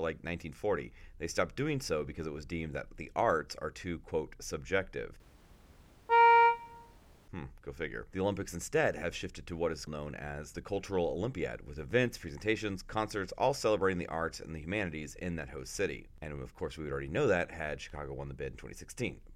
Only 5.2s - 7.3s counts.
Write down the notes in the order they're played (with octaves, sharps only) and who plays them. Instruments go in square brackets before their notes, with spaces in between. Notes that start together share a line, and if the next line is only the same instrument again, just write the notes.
[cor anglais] A#4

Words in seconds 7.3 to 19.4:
Hmm, go figure. The Olympics instead have shifted to what is known as the Cultural Olympiad, with events, presentations, concerts, all celebrating the arts and the humanities in that host city. And of course, we would already know that had Chicago won the bid in 2016.